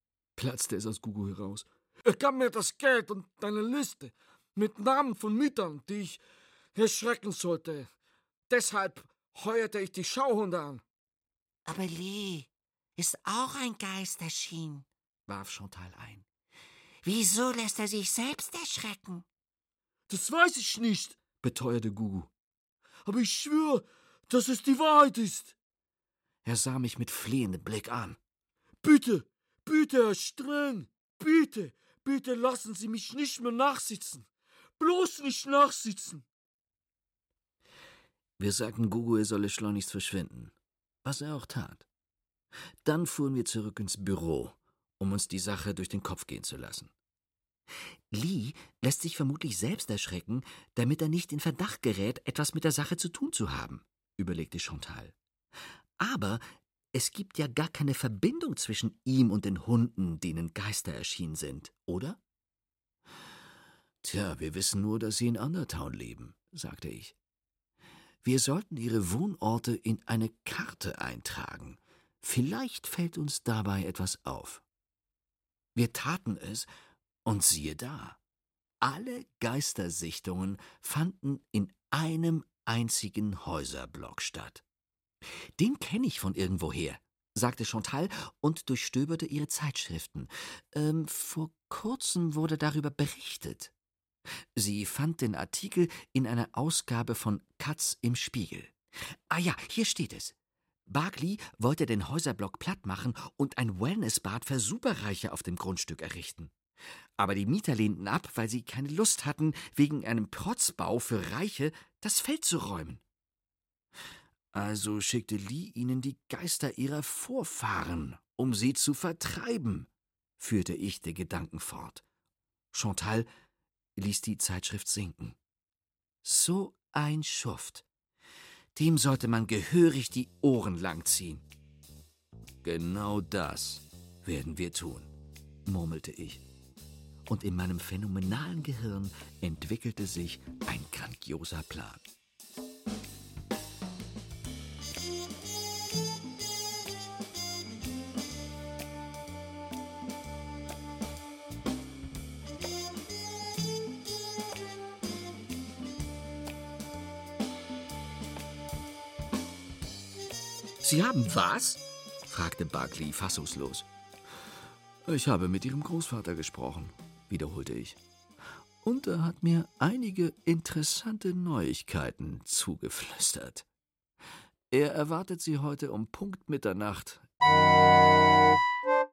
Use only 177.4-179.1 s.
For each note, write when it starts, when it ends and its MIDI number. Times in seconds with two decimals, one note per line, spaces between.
177.42 178.53 42
177.42 178.53 51
177.42 178.53 78
177.42 178.88 83
178.86 179.01 62
178.86 179.01 72